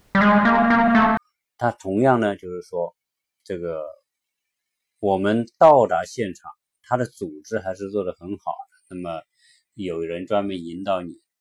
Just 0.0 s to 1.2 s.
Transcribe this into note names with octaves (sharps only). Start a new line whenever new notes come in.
G3
G#3
A#3
A#3
A3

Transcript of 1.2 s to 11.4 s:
他同样呢，就是说这个我们到达现场，他的组织还是做得很好的。那么有人专门引导你。